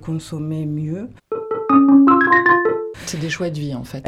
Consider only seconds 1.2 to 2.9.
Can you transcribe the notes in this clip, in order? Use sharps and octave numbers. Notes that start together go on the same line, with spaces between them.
A4
A4
C#4 D#6
C#4
F4 E6
G#6
F4
A#6
F4 A6
A4